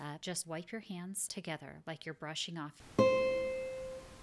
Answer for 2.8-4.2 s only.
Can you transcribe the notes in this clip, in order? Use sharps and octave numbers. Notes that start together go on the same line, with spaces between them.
C5